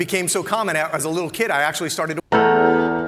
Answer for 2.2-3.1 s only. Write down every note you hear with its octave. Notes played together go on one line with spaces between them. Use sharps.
E2 A3 B3 E4 A4 A#5 F6 G6